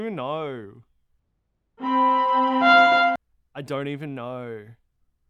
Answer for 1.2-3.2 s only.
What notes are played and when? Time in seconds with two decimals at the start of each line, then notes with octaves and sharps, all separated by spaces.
1.82 C4 B5
2.63 F5